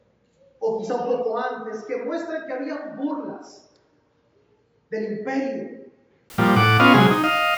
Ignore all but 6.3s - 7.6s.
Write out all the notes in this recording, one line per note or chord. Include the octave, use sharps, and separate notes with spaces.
A#2 F3 G3
A2 F#5 D6
B3 C#4 F4 D#5 F5
C3 F#3 G#3 G#4
D#4
D#5 F5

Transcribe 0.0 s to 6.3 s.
o quizá un poco antes, que muestran que había burlas del imperio